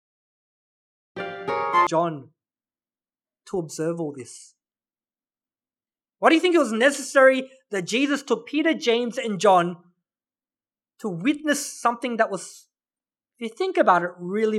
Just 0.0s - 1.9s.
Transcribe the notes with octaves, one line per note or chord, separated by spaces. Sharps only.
G4 D5 F5
G#4 A#4 C#5
F4 D#5 A5 C6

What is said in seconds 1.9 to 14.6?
John to observe all this? Why do you think it was necessary that Jesus took Peter, James, and John to witness something that was, if you think about it, really